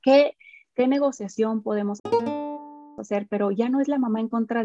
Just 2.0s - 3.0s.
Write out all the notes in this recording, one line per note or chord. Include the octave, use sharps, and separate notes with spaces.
G#4
A#4
A#3
D4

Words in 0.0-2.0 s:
¿qué, qué negociación podemos